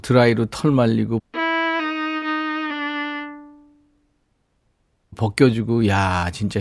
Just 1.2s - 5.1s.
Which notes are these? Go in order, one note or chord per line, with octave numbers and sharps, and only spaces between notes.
E4
D#4
D#4
D4